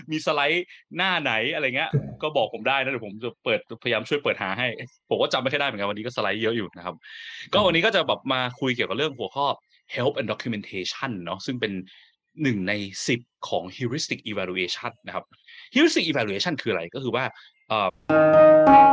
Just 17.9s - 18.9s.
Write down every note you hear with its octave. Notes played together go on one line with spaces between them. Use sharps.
D#3
D#4
C#4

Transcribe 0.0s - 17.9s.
มีสไลด์หน้าไหนอะไรเงี้ยก็บอกผมได้นะเดี๋ยวผมจะเปิดพยายามช่วยเปิดหาให้ผมก็จำไม่ค่อยได้เหมือนกันวันนี้ก็สไลด์เยอะอยู่นะครับก็วันนี้ก็จะแบบมาคุยเกี่ยวกับเรื่องหัวข้อ help and documentation เนาะซึ่งเป็น หนึ่งใน สิบของ heuristic evaluation นะครับ heuristic evaluation คืออะไรก็คือว่าเอ่อ